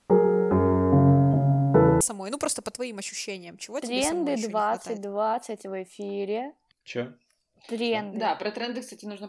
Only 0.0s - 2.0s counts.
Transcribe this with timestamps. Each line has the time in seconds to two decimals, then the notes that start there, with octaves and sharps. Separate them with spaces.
0.10 F#3 G#4 A#4
0.51 F#2
0.92 C#3
1.33 C#3
1.74 E2 A4 B4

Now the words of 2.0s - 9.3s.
самой, ну просто по твоим ощущениям, чего Тренды тебе самой еще 2020 в эфире. Че? Тренды. Да, про тренды, кстати, нужно